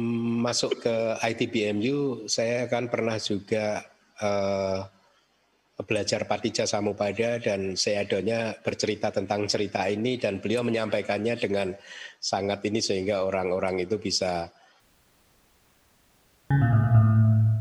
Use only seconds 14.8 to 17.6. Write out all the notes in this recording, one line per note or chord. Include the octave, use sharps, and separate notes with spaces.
C#3
A#2
A2
A#2
A2